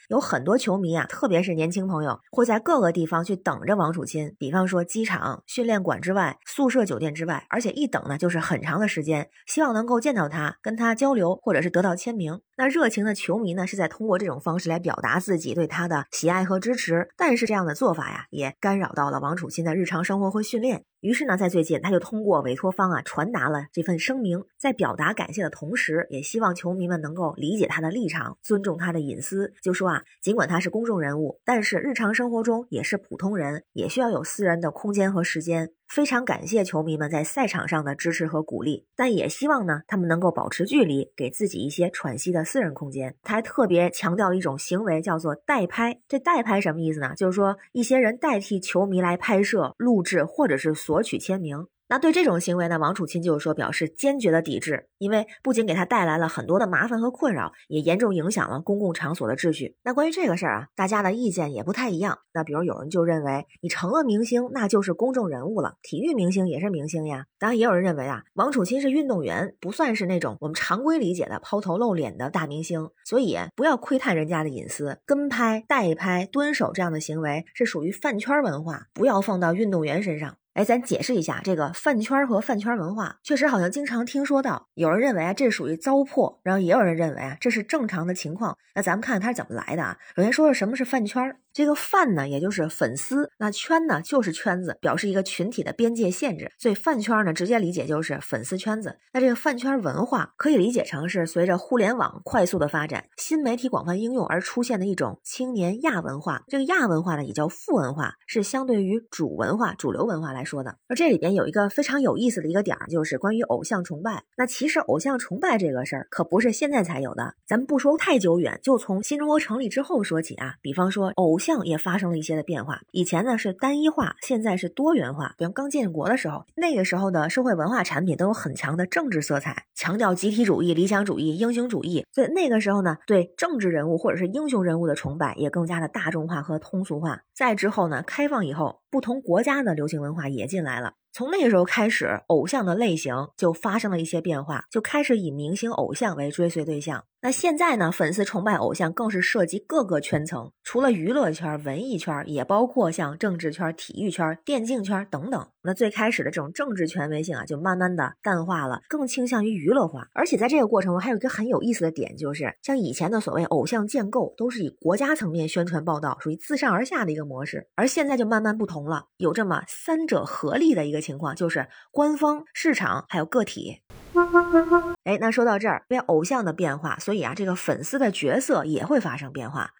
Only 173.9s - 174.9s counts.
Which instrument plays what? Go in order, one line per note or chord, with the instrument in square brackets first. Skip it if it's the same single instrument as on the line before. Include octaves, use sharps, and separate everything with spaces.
[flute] F4
F4
E4
F4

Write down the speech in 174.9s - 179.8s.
哎，那说到这儿，因为偶像的变化，所以啊，这个粉丝的角色也会发生变化。